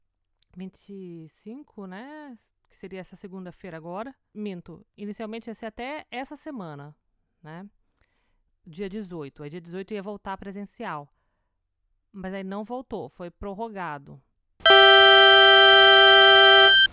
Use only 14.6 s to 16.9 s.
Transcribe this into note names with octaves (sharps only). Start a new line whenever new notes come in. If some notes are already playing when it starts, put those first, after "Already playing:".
G4 E5 G6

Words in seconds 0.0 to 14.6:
25, né? Que seria essa segunda-feira agora. Minto. Inicialmente ia ser até essa semana, né? Dia 18. Aí dia 18 ia voltar presencial. Mas aí não voltou, foi prorrogado.